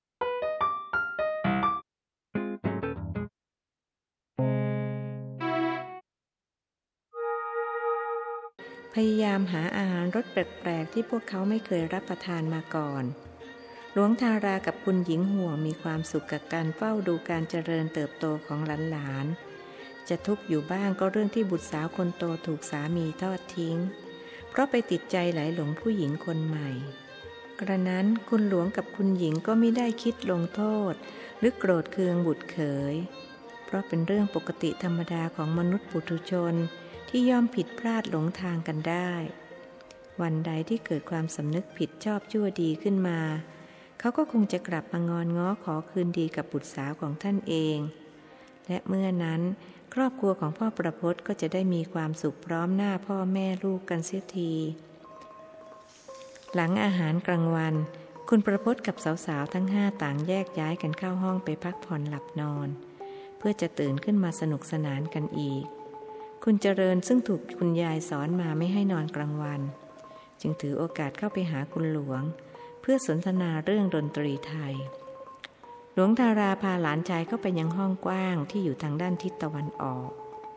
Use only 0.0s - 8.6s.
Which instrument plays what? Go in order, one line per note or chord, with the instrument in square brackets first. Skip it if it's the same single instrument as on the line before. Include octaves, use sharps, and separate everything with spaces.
[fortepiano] B4
D#5
D6
F6
D#5
C2
D6
[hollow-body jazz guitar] G#3 C4 F4
G#2 C3 F#3 G#3 A3 C#4
D#2 A#2 C#4 A4 B4 G5
E2 G2
B1 F2 G#3
[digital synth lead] C3 [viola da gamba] G#3
[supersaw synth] E4 [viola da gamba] F#4
[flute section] A#4 G#5 D#6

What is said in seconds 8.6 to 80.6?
พยายามหาอาหารรสแปลกๆที่พวกเขาไม่เคยรับประทานมาก่อนหลวงทารากับคุณหญิงห่วงมีความสุขกับการเฝ้าดูการเจริญเติบโตของหลานๆ จะทุกข์อยู่บ้างก็เรื่องที่บุตรสาวคนโตถูกสามีทอดทิ้งเพราะไปติดใจไหลหลงผู้หญิงคนใหม่กระนั้นคุณหลวงกับคุณหญิงก็ไม่ได้คิดลงโทษหรือโกรธเคืองบุตรเขยราะเป็นเรื่องปกติธรรมดาของมนุษย์ปุถุชนที่ย่อมผิดพลาดหลงทางกันได้วันใดที่เกิดความสำนึกผิดชอบชั่วดีขึ้นมาเขาก็คงจะกลับมางอนง้อขอคืนดีกับบุตรสาวของท่านเองและเมื่อนั้นครอบครัวของพ่อประพศก็จะได้มีความสุขพร้อมหน้าพ่อแม่ลูกกันเสียทีหลังอาหารกลางวันคุณประพศกับสาวๆทั้งห้าต่างแยกย้ายกันเข้าห้องไปพักผ่อนหลับนอนพื่อจะตื่นขึ้นมาสนุกสนานกันอีกคุณเจริญซึ่งถูกคุณยายสอนมาไม่ให้นอนกลางวันจึงถือโอกาสเข้าไปหาคุณหลวงเพื่อสนทนาเรื่องดนตรีไทยหลวงทาราพาหลานชายเข้าไปยังห้องกว้างที่อยู่ทางด้านทิศตะวันออก